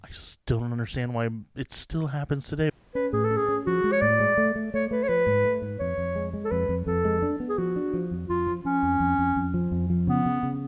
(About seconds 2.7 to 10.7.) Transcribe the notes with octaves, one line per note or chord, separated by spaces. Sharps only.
C#4 B4
A2 G#4
A4
C#4
G#4
C#4
F3 F#4
G#3
C#5
A2 D5
G#3
A3
A3
A3 C#5
A3 B4
C#5
F3 B4
G#2
A3
G#2
F2 C#5
F2
G#3
G#3
A4
F2 B4
F2
F2 A4
G#3
D4
B3
G#4
F3 F#4
D4
F3
F2
F2 F4
F3
F3 C#4
F2
F2
F2
F2
F3
F2
F3
C#3 B3
C#3
C#3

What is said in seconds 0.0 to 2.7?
I still don't understand why it still happens today.